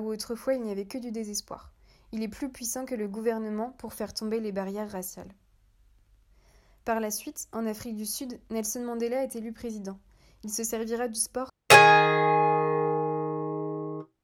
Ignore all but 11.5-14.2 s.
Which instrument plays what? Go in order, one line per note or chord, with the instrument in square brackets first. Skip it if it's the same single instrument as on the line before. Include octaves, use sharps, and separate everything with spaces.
[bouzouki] D#3 G#4 C#5 G#5